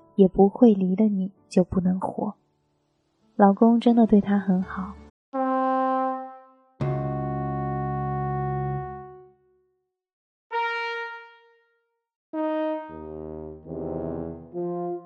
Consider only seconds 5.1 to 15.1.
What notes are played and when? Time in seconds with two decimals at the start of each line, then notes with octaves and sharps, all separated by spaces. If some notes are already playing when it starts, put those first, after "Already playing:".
5.35 C4
6.81 C#2 F#4
10.53 A#4
12.34 D#4
12.89 D#2
13.65 E2 C3 D#3
14.55 F3 F4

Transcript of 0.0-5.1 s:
也不会离了你就不能活。老公真的对她很好，